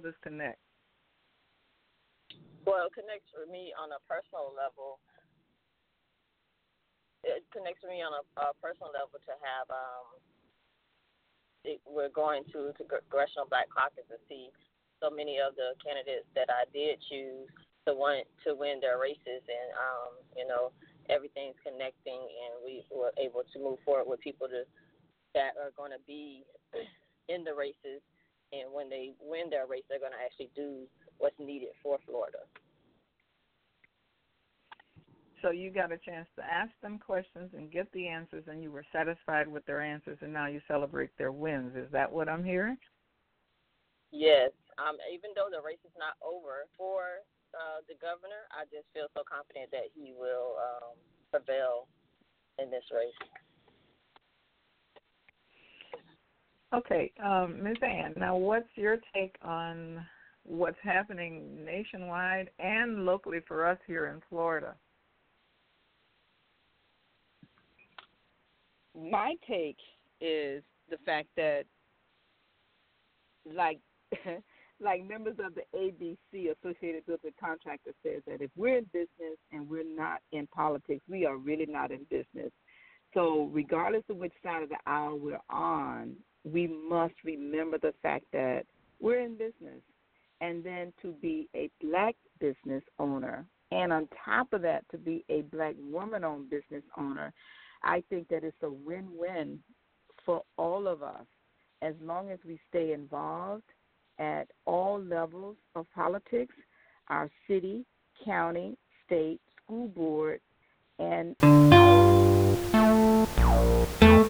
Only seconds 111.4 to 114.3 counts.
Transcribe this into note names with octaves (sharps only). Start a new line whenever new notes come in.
D3
G2 F4
A3
A#1
E2 A3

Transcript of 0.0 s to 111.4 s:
of this connect? Well, it connects with me on a personal level. It connects with me on a, a personal level to have. Um, it, we're going to to Congressional Black Caucus to see so many of the candidates that I did choose to want to win their races, and um, you know everything's connecting, and we were able to move forward with people to, that are going to be in the races, and when they win their race, they're going to actually do what's needed for Florida. So you got a chance to ask them questions and get the answers, and you were satisfied with their answers, and now you celebrate their wins. Is that what I'm hearing? Yes. Um, even though the race is not over for uh, the governor, I just feel so confident that he will um, prevail in this race. Okay, um, Ms. Ann. Now, what's your take on what's happening nationwide and locally for us here in Florida? My take is the fact that, like, like members of the ABC, Associated Builders Contractors, says that if we're in business and we're not in politics, we are really not in business. So, regardless of which side of the aisle we're on, we must remember the fact that we're in business. And then to be a black business owner, and on top of that, to be a black woman owned business owner, I think that it's a win win for all of us as long as we stay involved at all levels of politics our city, county, state, school board, and